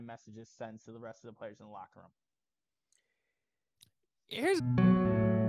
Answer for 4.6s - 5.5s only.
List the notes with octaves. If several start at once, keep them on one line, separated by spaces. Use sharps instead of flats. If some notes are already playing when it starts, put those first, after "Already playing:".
Already playing: B2
F#3
A2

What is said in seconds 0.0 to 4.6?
messages sends to the rest of the players in the locker room. Here's